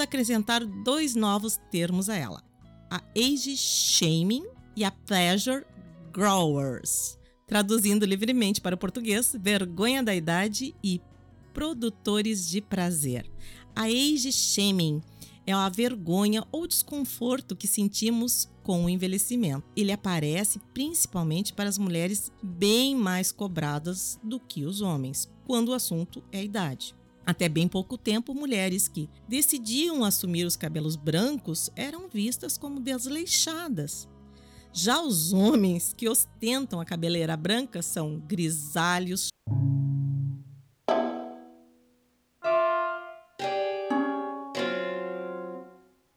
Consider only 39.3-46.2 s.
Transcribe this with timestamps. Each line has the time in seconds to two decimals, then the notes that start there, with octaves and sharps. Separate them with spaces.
39.47 A2 C#3
40.88 B3 E4
42.44 F4 E5 D6
43.39 G4 G#4 D5
43.90 C#4
44.55 F#3 C4 F4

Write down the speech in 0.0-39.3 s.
acrescentar dois novos termos a ela: a Age Shaming e a Pleasure Growers. Traduzindo livremente para o português, vergonha da idade e produtores de prazer. A Age Shaming é a vergonha ou desconforto que sentimos com o envelhecimento. Ele aparece principalmente para as mulheres bem mais cobradas do que os homens, quando o assunto é idade. Até bem pouco tempo, mulheres que decidiam assumir os cabelos brancos eram vistas como desleixadas. Já os homens que ostentam a cabeleira branca são grisalhos